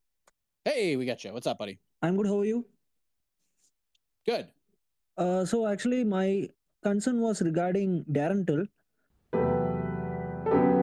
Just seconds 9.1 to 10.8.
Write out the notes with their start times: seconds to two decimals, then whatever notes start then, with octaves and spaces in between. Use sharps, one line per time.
9.33 E2 C3 F#3 A3 G4 B4
10.46 A4
10.51 F#2 D3 F#3 B3 G4 B4